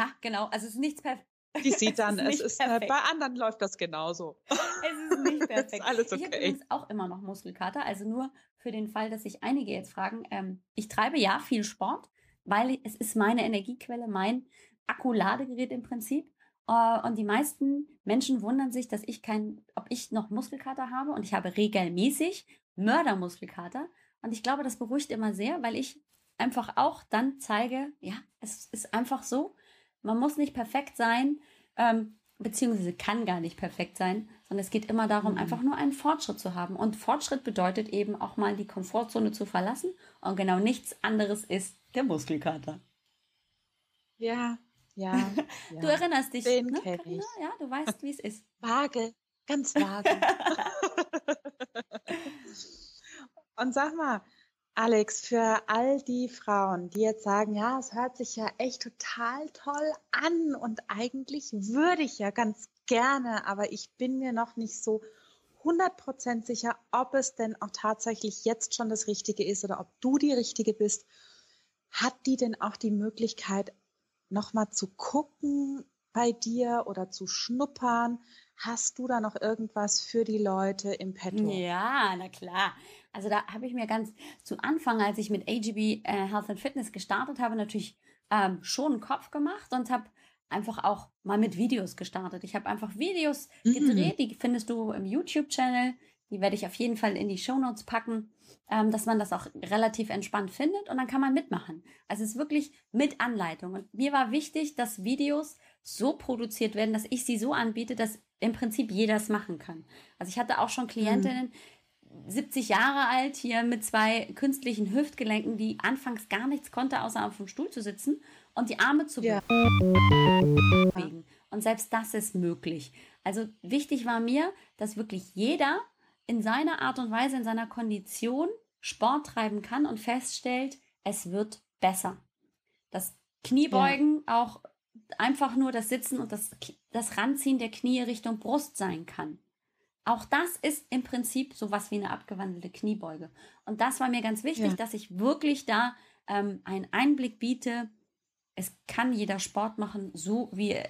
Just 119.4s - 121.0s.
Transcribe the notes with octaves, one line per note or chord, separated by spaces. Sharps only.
A#3 D#6
G2 D6
F#3
G2 C6
D3 B5
F#3 A#5
D3
G2 D#6
F#3 D6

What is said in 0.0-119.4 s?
Ja, genau. Also es ist nichts perfekt. Die sieht dann, es ist, äh, bei anderen läuft das genauso. Es ist nicht perfekt. ist alles okay. Ich habe übrigens auch immer noch Muskelkater, also nur für den Fall, dass sich einige jetzt fragen, ähm, ich treibe ja viel Sport, weil es ist meine Energiequelle, mein Akkuladegerät im Prinzip. Uh, und die meisten Menschen wundern sich, dass ich kein, ob ich noch Muskelkater habe und ich habe regelmäßig Mördermuskelkater. Und ich glaube, das beruhigt immer sehr, weil ich einfach auch dann zeige, ja, es ist einfach so. Man muss nicht perfekt sein, ähm, beziehungsweise kann gar nicht perfekt sein, sondern es geht immer darum, mhm. einfach nur einen Fortschritt zu haben. Und Fortschritt bedeutet eben auch mal die Komfortzone zu verlassen. Und genau nichts anderes ist der Muskelkater. Ja, ja. ja. Du erinnerst dich, Den ne, Carina? Ja, du weißt, wie es ist. Vage, ganz vage. Und sag mal, Alex, für all die Frauen, die jetzt sagen, ja, es hört sich ja echt total toll an und eigentlich würde ich ja ganz gerne, aber ich bin mir noch nicht so 100% sicher, ob es denn auch tatsächlich jetzt schon das Richtige ist oder ob du die Richtige bist. Hat die denn auch die Möglichkeit, nochmal zu gucken bei dir oder zu schnuppern? Hast du da noch irgendwas für die Leute im Petto? Ja, na klar. Also da habe ich mir ganz zu Anfang, als ich mit AGB äh, Health and Fitness gestartet habe, natürlich ähm, schon einen Kopf gemacht und habe einfach auch mal mit Videos gestartet. Ich habe einfach Videos mhm. gedreht, die findest du im YouTube-Channel. Die werde ich auf jeden Fall in die Show Notes packen, ähm, dass man das auch relativ entspannt findet und dann kann man mitmachen. Also es ist wirklich mit Anleitung. Und mir war wichtig, dass Videos so produziert werden, dass ich sie so anbiete, dass im Prinzip jeder es machen kann. Also ich hatte auch schon Klientinnen, 70 Jahre alt hier mit zwei künstlichen Hüftgelenken, die anfangs gar nichts konnte, außer auf dem Stuhl zu sitzen und die Arme zu ja.